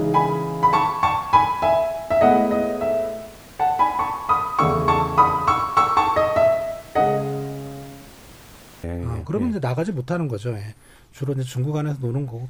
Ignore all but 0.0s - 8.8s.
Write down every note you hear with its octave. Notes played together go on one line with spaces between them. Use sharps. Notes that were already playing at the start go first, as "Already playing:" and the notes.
Already playing: C#3 E3 G#3 D#4
G#5 B5
B5
A5 C#6
A5 C#6
G#5 B5
E5 G#5
E5
A2 G#3 B3 E4 D#5 F#5
D#5
E5
F#5 A5
G#5 B5
A5 C#6
B5 D#6
E2 C#3 E3 A3 E4 C#6 E6
A5 C#6
B5 D#6
C#6 E6
C#6 E6
A5 C#6
D#5
E5
C#3 G#3 D#5 F#5